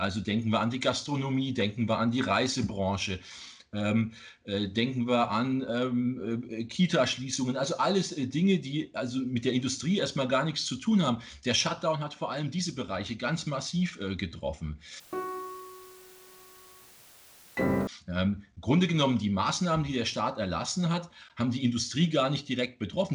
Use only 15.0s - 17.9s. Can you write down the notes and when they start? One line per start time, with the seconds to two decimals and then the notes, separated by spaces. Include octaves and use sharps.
15.13 F#4
17.57 F#1 A2 G3 C4 B6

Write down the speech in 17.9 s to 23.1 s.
Ähm, Im Grunde genommen, die Maßnahmen, die der Staat erlassen hat, haben die Industrie gar nicht direkt betroffen.